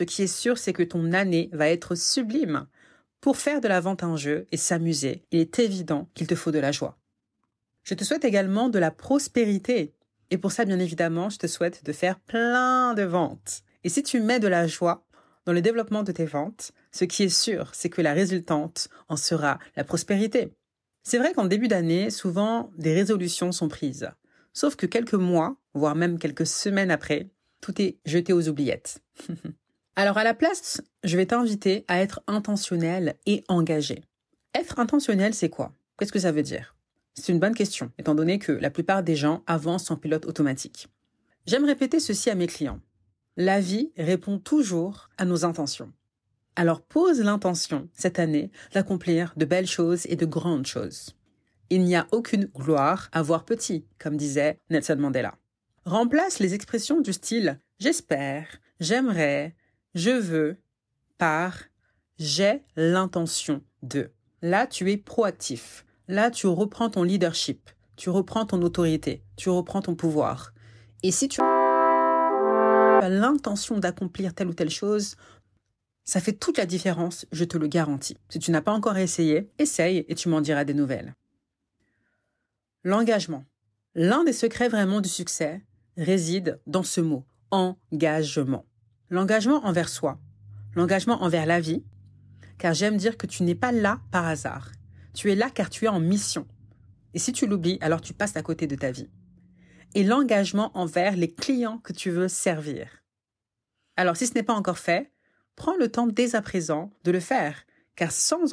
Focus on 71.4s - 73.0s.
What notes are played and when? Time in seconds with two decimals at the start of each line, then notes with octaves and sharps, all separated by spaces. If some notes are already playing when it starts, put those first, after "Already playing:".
Already playing: C4 E4 G4
72.31 A3 C4 G4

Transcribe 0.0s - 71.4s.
qui est sûr, c'est que ton année va être sublime. Pour faire de la vente un jeu et s'amuser, il est évident qu'il te faut de la joie. Je te souhaite également de la prospérité. Et pour ça, bien évidemment, je te souhaite de faire plein de ventes. Et si tu mets de la joie, dans le développement de tes ventes, ce qui est sûr, c'est que la résultante en sera la prospérité. C'est vrai qu'en début d'année, souvent, des résolutions sont prises. Sauf que quelques mois, voire même quelques semaines après, tout est jeté aux oubliettes. Alors à la place, je vais t'inviter à être intentionnel et engagé. Être intentionnel, c'est quoi? Qu'est-ce que ça veut dire? C'est une bonne question, étant donné que la plupart des gens avancent en pilote automatique. J'aime répéter ceci à mes clients. La vie répond toujours à nos intentions. Alors pose l'intention cette année d'accomplir de belles choses et de grandes choses. Il n'y a aucune gloire à voir petit, comme disait Nelson Mandela. Remplace les expressions du style j'espère, j'aimerais, je veux par j'ai l'intention de. Là, tu es proactif. Là, tu reprends ton leadership. Tu reprends ton autorité. Tu reprends ton pouvoir. Et si tu